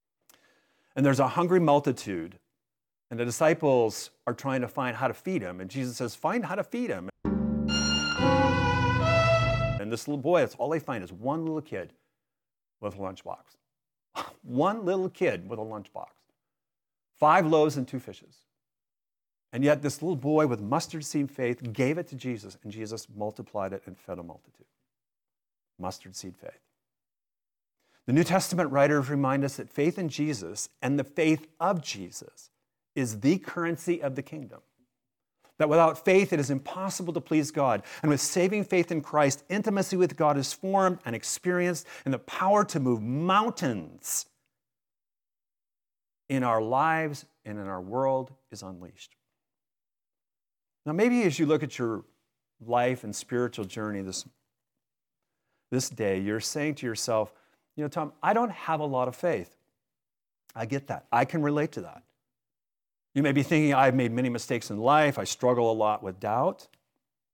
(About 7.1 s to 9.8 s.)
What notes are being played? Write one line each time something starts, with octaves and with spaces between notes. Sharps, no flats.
D2 G3
F6
F#2 C3 E3 C4 C#4 B4
C2 A#2
E5
G1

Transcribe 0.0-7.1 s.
And there's a hungry multitude, and the disciples are trying to find how to feed him. And Jesus says, Find how to feed him.